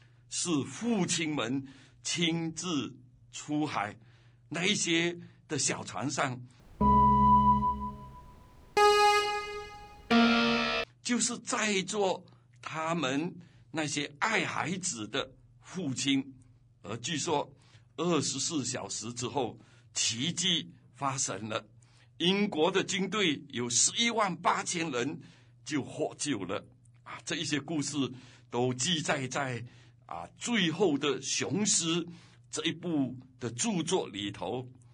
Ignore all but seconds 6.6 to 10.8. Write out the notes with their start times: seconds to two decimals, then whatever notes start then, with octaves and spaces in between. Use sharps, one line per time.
6.81 C2 G#3 B5
8.77 G#4
10.11 A#3 D5 E5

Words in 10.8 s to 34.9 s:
就是在座他们那些爱孩子的父亲。而据说二十四小时之后，奇迹发生了，英国的军队有十一万八千人就获救了。啊，这一些故事都记载在啊最后的雄狮。这一部的著作里头，